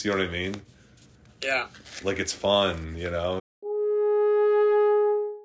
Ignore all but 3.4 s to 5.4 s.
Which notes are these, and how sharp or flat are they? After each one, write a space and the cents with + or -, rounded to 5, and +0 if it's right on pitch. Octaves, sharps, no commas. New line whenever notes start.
G#4 +10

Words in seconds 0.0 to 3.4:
You know what I mean? Yeah. like it's fun, you know.